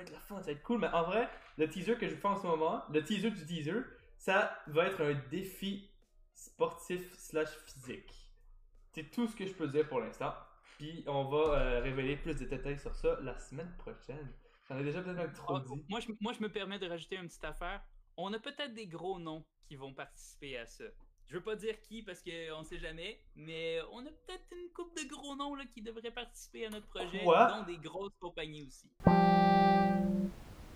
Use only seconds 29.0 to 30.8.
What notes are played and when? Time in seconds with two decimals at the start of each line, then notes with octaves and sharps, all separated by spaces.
29.07 F3 G3 G4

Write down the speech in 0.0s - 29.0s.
être la fun, ça va être cool, mais en vrai le teaser que je fais en ce moment, le teaser du teaser, ça va être un défi sportif slash physique. C'est tout ce que je peux dire pour l'instant. Puis on va euh, révéler plus de détails sur ça la semaine prochaine. J'en ai déjà peut-être même trop Ah, dit. moi, je, moi, je me permets de rajouter une petite affaire. On a peut-être des gros noms qui vont participer à ça. Je veux pas dire qui parce qu'on sait jamais, mais on a peut-être une couple de gros noms là, qui devraient participer à notre projet, Quoi? dont des grosses compagnies aussi.